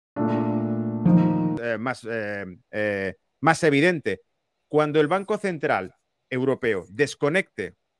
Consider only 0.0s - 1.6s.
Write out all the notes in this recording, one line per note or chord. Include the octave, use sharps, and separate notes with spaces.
A#2 A3 D4
D#3 F3 A#3 D#4